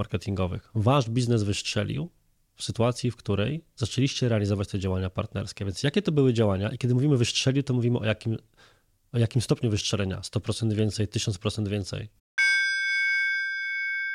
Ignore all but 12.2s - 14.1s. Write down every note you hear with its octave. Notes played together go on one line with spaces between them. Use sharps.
G6 C#7